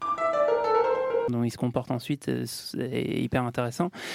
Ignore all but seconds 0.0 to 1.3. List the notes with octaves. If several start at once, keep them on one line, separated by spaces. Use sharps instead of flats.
D6
E5
D5
A#4
A4
A#4
C5
C5
A#4